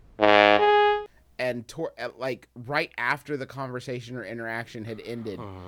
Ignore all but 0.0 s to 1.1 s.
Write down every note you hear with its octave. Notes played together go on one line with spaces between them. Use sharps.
G#2
G#4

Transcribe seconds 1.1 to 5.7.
And tor- uh, like right after the conversation or interaction had ended,